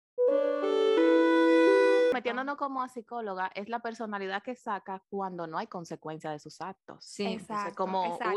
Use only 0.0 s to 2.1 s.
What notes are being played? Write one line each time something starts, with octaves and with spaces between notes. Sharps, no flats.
B4
D4 C#5
G4 A4
E4 B4
G4